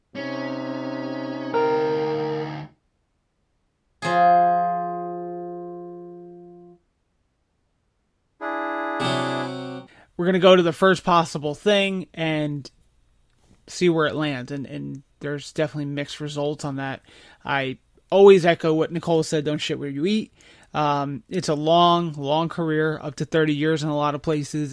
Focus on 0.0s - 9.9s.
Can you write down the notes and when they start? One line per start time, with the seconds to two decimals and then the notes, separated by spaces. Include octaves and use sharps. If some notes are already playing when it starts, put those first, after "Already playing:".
0.15 C3 C#4 D#4
1.54 D2 A#4 G5
4.02 F3 G#4
8.41 D4 E4 G#4
9.00 C3 F#3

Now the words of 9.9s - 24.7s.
we're gonna go to the first possible thing and see where it lands. And and there's definitely mixed results on that. I always echo what Nicole said: don't shit where you eat. Um, it's a long, long career, up to 30 years in a lot of places.